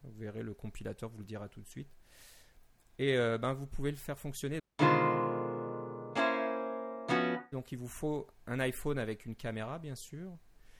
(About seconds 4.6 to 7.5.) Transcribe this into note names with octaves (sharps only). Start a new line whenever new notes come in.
B2 D3 D#3 G#3 F4 C5
A#3 C#4 D4 E4 C5
F3 A3 B3 C#4 F#4